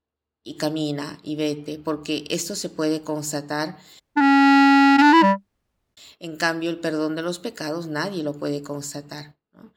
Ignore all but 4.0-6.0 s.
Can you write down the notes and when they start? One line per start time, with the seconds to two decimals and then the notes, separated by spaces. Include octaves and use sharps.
4.16 D4
4.21 C#4
4.98 C#4
5.02 D4
5.13 E4
5.23 G3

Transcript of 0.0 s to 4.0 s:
y camina y vete, porque esto se puede constatar,